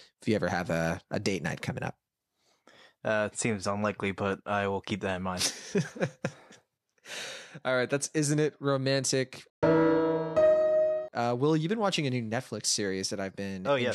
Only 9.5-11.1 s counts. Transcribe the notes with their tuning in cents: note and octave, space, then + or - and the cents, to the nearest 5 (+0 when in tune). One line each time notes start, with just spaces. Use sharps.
E3 -35 D4 +0 A#4 +0
F#4 -15 D#5 +0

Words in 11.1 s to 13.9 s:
Uh, Will, you've been watching a new Netflix series that I've been Oh, yes.